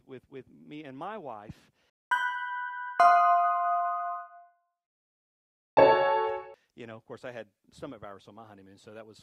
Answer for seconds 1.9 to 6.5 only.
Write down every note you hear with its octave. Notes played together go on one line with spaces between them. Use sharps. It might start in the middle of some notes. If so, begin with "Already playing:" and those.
B5 F#6 G6
F5 C6 D#6 F#6
F#4 A4 C#5 G#5 A5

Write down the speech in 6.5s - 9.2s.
You know, of course, I had stomach Virus on my honeymoon, so that was